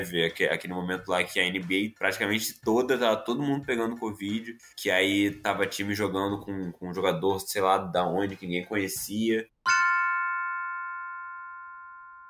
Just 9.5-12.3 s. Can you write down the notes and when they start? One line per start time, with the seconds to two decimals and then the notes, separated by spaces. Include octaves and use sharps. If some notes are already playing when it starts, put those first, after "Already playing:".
9.66 C6 F6 F#6 A6 C#7 E7